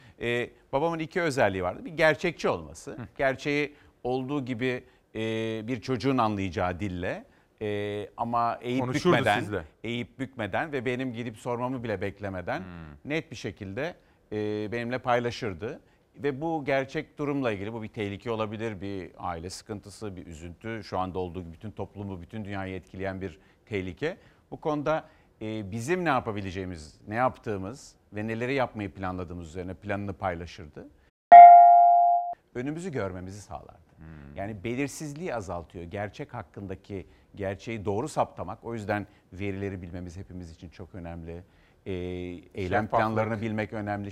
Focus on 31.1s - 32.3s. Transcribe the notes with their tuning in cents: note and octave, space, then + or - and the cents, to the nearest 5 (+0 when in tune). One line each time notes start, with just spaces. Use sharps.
F5 +0 G#5 -25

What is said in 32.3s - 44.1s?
Önümüzü görmemizi sağlardı. Yani belirsizliği azaltıyor. Gerçek hakkındaki gerçeği doğru saptamak. O yüzden verileri bilmemiz hepimiz için çok önemli. Ee, eylem planlarını bilmek önemli.